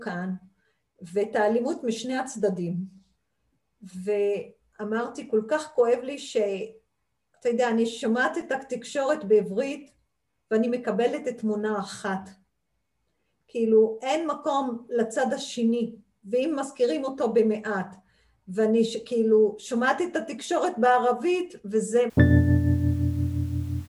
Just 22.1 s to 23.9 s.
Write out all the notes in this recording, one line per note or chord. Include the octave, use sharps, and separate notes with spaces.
F2 B2 D4 A6